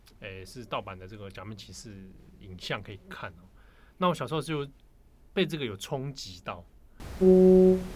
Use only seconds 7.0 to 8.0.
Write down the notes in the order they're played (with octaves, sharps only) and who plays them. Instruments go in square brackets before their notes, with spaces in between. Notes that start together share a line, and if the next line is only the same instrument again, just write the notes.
[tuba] F#3